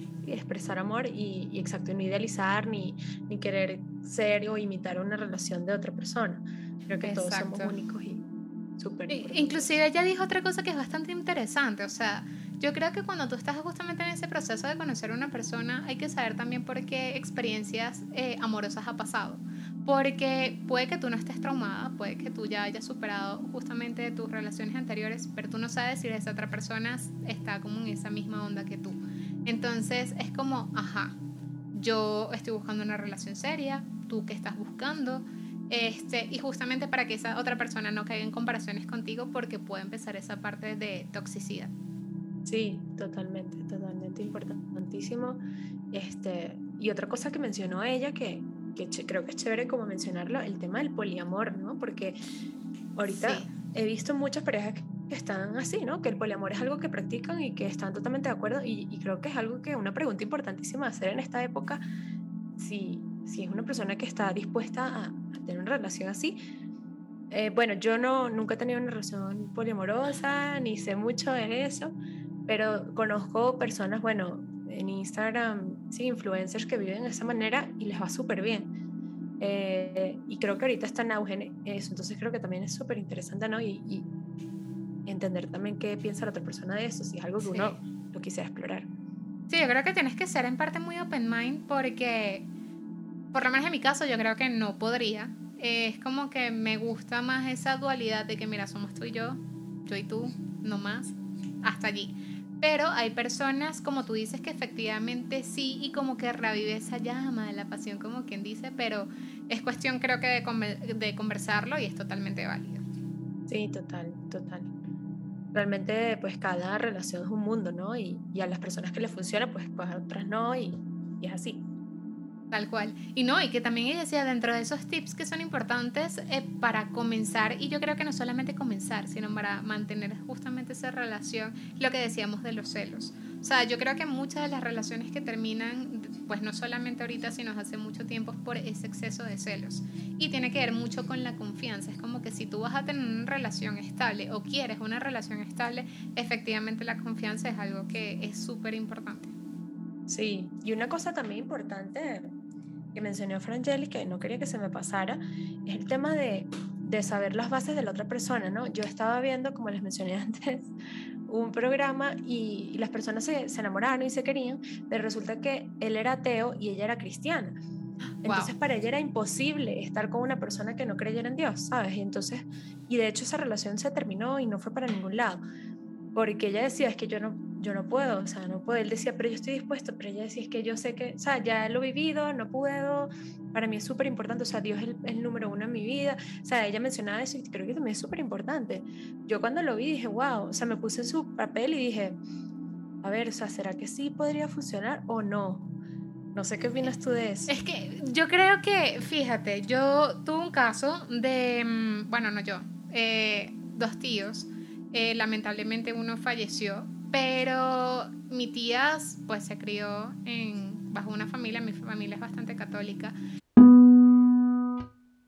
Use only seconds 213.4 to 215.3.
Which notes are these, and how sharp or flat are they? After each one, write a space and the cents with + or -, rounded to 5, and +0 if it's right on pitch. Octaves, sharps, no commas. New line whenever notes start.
B3 +0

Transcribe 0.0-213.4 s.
expresar amor y, y, exacto, no idealizar ni, ni querer ser o imitar una relación de otra persona. Creo que todos somos únicos y súper. Inclusive ella dijo otra cosa que es bastante interesante, o sea, yo creo que cuando tú estás justamente en ese proceso de conocer a una persona, hay que saber también por qué experiencias eh, amorosas ha pasado. Porque puede que tú no estés traumada, puede que tú ya hayas superado justamente tus relaciones anteriores, pero tú no sabes si esa otra persona está como en esa misma onda que tú. Entonces es como, ajá, yo estoy buscando una relación seria, tú que estás buscando, este, y justamente para que esa otra persona no caiga en comparaciones contigo porque puede empezar esa parte de toxicidad. Sí, totalmente, totalmente importantísimo. Este, y otra cosa que mencionó ella que, que creo que es chévere como mencionarlo, el tema del poliamor, ¿no? Porque ahorita he visto muchas parejas que que están así, ¿no? Que el poliamor es algo que practican y que están totalmente de acuerdo y, creo que es algo que una pregunta importantísima hacer en esta época, si, si es una persona que está dispuesta a, tener una relación así. Eh, bueno, yo no, nunca he tenido una relación poliamorosa, ni sé mucho de eso, pero conozco personas, bueno, en Instagram, sí, influencers que viven de esa manera y les va súper bien. Eh, y creo que ahorita está en auge eso, entonces creo que también es súper interesante, ¿no? y, entender también qué piensa la otra persona de eso, si es algo que uno lo quisiera explorar. Sí, yo creo que tienes que ser en parte muy open mind porque, por lo menos en mi caso, yo creo que no podría. Es como que me gusta más esa dualidad de que, mira, somos tú y yo, yo y tú, no más, hasta allí. Pero hay personas, como tú dices, que efectivamente sí y como que revive esa llama de la pasión, como quien dice, pero es cuestión creo que de, de conversarlo y es totalmente válido. Sí, total, total realmente pues cada relación es un mundo, ¿no? Y, y a las personas que les funciona, pues, pues a otras no, y, y, es así. Tal cual. Y no, y que también ella decía, dentro de esos tips que son importantes eh, para comenzar, y yo creo que no solamente comenzar, sino para mantener justamente esa relación, lo que decíamos de los celos. O sea, yo creo que muchas de las relaciones que terminan, pues no solamente ahorita, sino hace mucho tiempo, por ese exceso de celos. Y tiene que ver mucho con la confianza. Es como que si tú vas a tener una relación estable o quieres una relación estable, efectivamente la confianza es algo que es súper importante. Sí, y una cosa también importante que mencionó Frangeli, que no quería que se me pasara, es el tema de, de saber las bases de la otra persona, ¿no? Yo estaba viendo, como les mencioné antes, un programa y, las personas se, se, enamoraron y se querían, pero resulta que él era ateo y ella era cristiana. Entonces para ella era imposible estar con una persona que no creyera en Dios, ¿sabes? Y entonces, y de hecho esa relación se terminó y no fue para ningún lado, porque ella decía, es que yo no, yo no puedo, o sea, no puedo. Él decía, pero yo estoy dispuesto, pero ella decía, es que yo sé que, o sea, ya lo he vivido, no puedo, para mí es súper importante, o sea, Dios es el, número uno en mi vida, o sea, ella mencionaba eso y creo que también es súper importante. Yo cuando lo vi dije, wow, o sea, me puse en su papel y dije, a ver, o sea, ¿será que sí podría funcionar o no? No sé qué opinas tú de eso. Es que yo creo que, fíjate, yo tuve un caso de, mm, bueno, no yo, eh, dos tíos. Eh, lamentablemente uno falleció, pero mi tía pues se crió en, bajo una familia, mi familia es bastante católica,